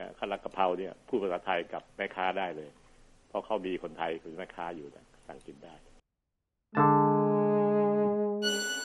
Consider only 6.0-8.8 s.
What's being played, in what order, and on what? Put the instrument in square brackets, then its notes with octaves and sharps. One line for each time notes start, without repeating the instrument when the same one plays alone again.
[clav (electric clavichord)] D3 A5 [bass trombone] G#3
[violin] F#6